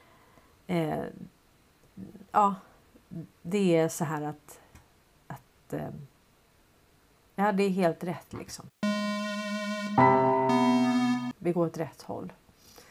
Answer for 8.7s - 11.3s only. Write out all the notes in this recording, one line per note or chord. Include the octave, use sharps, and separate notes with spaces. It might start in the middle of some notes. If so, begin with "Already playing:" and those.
G#3
C3 B5 B6
B3